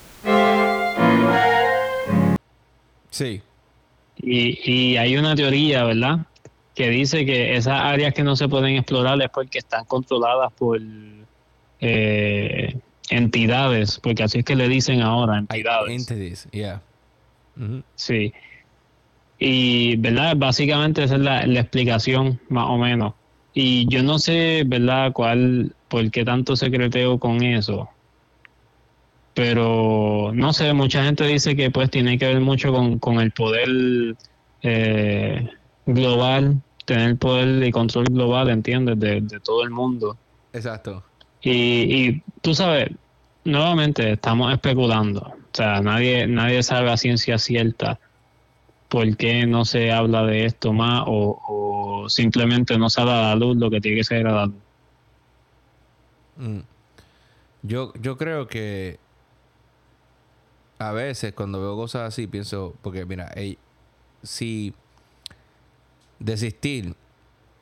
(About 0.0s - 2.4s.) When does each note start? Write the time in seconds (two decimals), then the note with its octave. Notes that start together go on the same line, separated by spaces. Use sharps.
0.23 G#3 G4 A4 C5 E5 F5
0.55 F5
0.94 A2 E3 A#3 C#4 D#4 F4
1.28 A#4 F5 F#5 G#5 A#5
1.62 C5
2.06 G2 C#3 F3 G#3 C#4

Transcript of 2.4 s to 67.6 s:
Sí. Y, y hay una teoría, ¿verdad? Que dice que esas áreas que no se pueden explorar es porque están controladas por eh, entidades, porque así es que le dicen ahora, entidades. yeah. Sí. Y, ¿verdad? Básicamente esa es la, la, explicación, más o menos. Y yo no sé, ¿verdad?, cuál, por qué tanto secreteo con eso. Pero, no sé, mucha gente dice que pues tiene que ver mucho con, con el poder eh, global, tener el poder y control global, ¿entiendes? De, de todo el mundo. Exacto. Y, tú sabes, nuevamente estamos especulando. O sea, nadie, nadie sabe a ciencia cierta por qué no se habla de esto más o, simplemente no se da a la luz lo que tiene que ser a la luz. Mm. Yo, yo creo que a veces cuando veo cosas así pienso, porque mira, si desistir